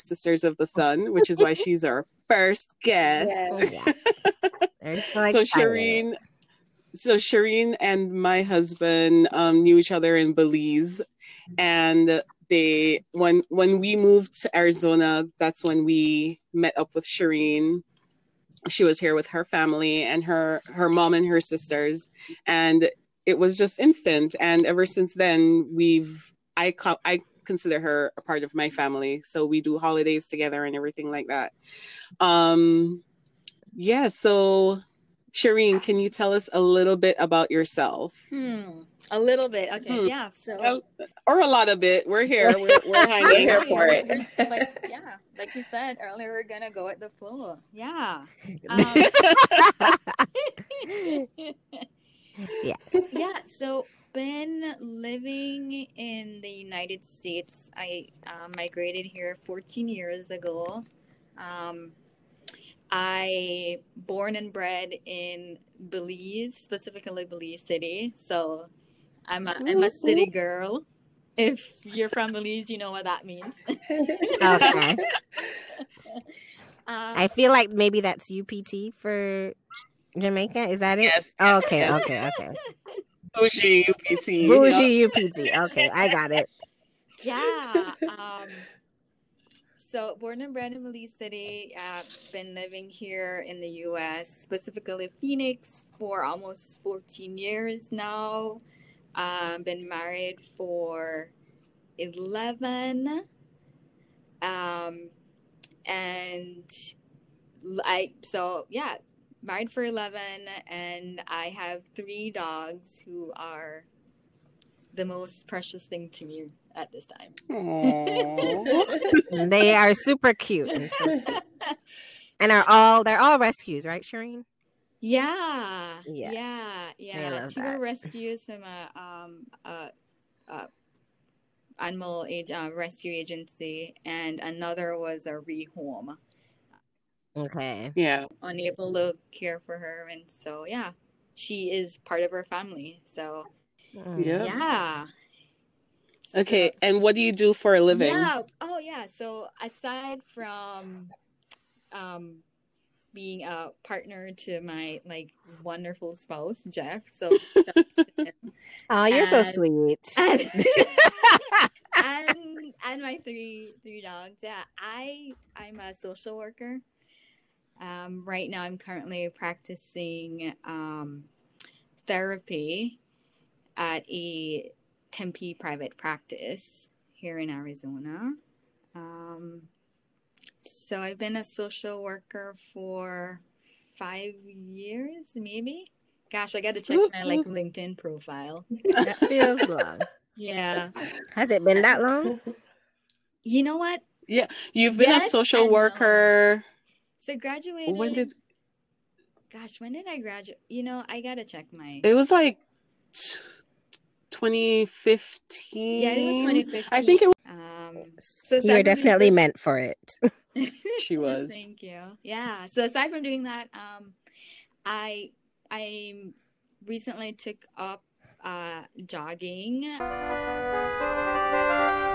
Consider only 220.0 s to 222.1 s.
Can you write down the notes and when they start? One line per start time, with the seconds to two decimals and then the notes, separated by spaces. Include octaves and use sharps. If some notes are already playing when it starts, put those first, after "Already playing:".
Already playing: B3 F4
220.10 D5
220.20 D4
220.29 B4
220.46 B3
220.72 G#4
221.00 D4 C5
221.17 C5
221.26 G4
221.34 D5
221.52 D4 C5
221.70 F5
221.79 G4
221.87 G5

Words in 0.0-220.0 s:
Sisters of the Sun, which is why she's our first guest. Yes. so, so Shireen, so Shireen and my husband um, knew each other in Belize, and they when when we moved to Arizona, that's when we met up with Shireen. She was here with her family and her her mom and her sisters, and it was just instant. And ever since then, we've I I consider her a part of my family. So we do holidays together and everything like that. Um, yeah. So, Shireen, can you tell us a little bit about yourself? Hmm. A little bit. Okay. Hmm. Yeah. So, or a lot of bit. We're here. We're, we're hanging here for it. like, yeah. Like you said earlier, we're going to go at the flow. Yeah. Um, yes. Yeah. So, been living in the United States. I uh, migrated here 14 years ago. Um, I born and bred in Belize, specifically Belize City. So I'm a, I'm a city girl. If you're from Belize, you know what that means. okay. Um, I feel like maybe that's UPT for Jamaica. Is that it? Yes. Oh, okay. Yes. Okay. Okay. Bougie UPT. Bougie UPT. Okay, I got it. Yeah. Um, so, born and bred in Belize City, I've been living here in the U.S., specifically Phoenix, for almost 14 years now. Um, been married for 11. Um, and I, so yeah, married for 11 and i have three dogs who are the most precious thing to me at this time. they are super cute and so and are all they're all rescues, right, Shireen? Yeah, yes. yeah, yeah. Two that. rescues from a um a, a animal age, uh, rescue agency, and another was a rehome. Okay. Yeah. Unable to care for her, and so yeah, she is part of her family. So mm. yeah, yeah. Okay, so, and what do you do for a living? Yeah. Oh, yeah. So aside from um, being a partner to my like wonderful spouse Jeff, so oh, you're and, so sweet. And, and and my three three dogs. Yeah, I I'm a social worker. Um, right now, I'm currently practicing um, therapy at a Tempe private practice here in Arizona. Um, so I've been a social worker for five years, maybe. Gosh, I got to check my like LinkedIn profile. that feels long. Yeah. Has it been that long? You know what? Yeah, you've been yes, a social worker. So graduated. When did? Gosh, when did I graduate? You know, I gotta check my. It was like 2015. Yeah, it was 2015. I think it was. Um, so you were definitely meant for it. she was. Thank you. Yeah. So aside from doing that, um, I I recently took up uh, jogging.